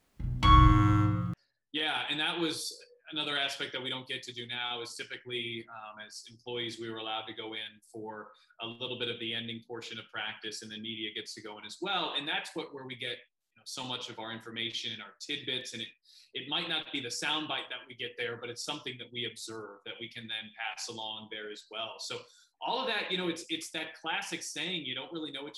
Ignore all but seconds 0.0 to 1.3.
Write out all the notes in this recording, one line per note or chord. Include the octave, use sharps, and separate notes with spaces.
B2 D3
E1 C2 G#2 C#6
B2 F3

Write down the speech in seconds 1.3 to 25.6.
Yeah. And that was, another aspect that we don't get to do now is typically um, as employees we were allowed to go in for a little bit of the ending portion of practice and the media gets to go in as well and that's what where we get know so much of our information and our tidbits and it it might not be the soundbite that we get there but it's something that we observe that we can then pass along there as well so all of that, you know, it's it's that classic saying, you don't really know what